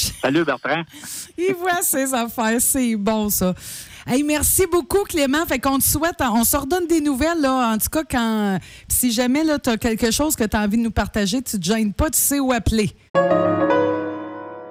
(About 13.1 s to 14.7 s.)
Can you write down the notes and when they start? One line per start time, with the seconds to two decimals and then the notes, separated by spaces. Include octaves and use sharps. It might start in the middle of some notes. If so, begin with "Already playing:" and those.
13.14 F3 C#5
13.30 G#2 D#5
13.45 G#2 D#5
13.59 G#2 C#5
13.70 B4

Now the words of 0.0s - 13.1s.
Salut, Bertrand. Il voit ses affaires. C'est bon, ça. Hey, merci beaucoup, Clément. Fait qu'on te souhaite, on se redonne des nouvelles, là. En tout cas, quand, si jamais, tu as quelque chose que tu as envie de nous partager, tu te gênes pas, tu sais où appeler.